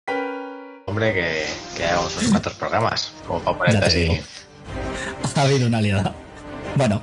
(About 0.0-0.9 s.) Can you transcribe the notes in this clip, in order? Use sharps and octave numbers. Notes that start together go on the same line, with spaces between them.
C#4 A#4 B4 G5 B6